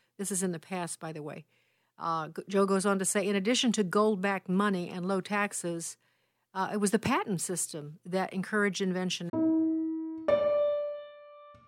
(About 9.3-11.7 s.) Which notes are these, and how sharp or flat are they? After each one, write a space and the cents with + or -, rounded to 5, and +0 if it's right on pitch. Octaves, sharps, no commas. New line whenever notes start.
E4 -45
D5 -5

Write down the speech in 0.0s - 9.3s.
This is in the past, by the way. Uh, Joe goes on to say, in addition to gold-backed money and low taxes." Uh, it was the patent system that encouraged invention.